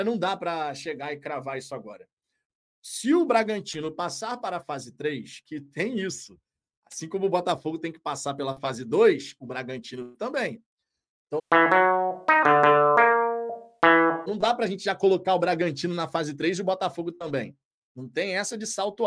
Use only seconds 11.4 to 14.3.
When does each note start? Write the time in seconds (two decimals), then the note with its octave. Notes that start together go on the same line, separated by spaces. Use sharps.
11.52 E3
11.72 F#3
12.28 D#4
12.45 D3
12.63 D3
12.97 A#3
13.83 E3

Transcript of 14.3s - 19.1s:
não dá para a gente já colocar o Bragantino na fase 3 e o Botafogo também. Não tem essa de salto